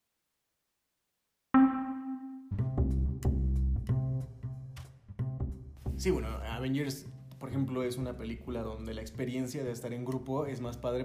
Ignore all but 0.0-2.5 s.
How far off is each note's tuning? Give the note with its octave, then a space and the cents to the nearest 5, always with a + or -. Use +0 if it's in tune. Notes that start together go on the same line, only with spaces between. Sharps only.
C4 +15